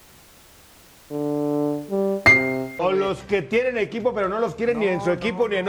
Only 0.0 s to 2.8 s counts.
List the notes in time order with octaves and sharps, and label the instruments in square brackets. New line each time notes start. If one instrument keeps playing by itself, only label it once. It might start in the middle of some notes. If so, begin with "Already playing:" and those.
[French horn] D3
G3
[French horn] C3 [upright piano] C7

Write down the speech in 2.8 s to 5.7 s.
o los que tienen equipo pero no los quieren ni en su equipo ni en